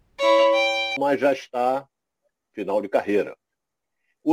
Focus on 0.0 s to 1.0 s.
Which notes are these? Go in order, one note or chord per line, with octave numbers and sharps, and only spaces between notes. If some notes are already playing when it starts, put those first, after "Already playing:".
E4 C#5
G5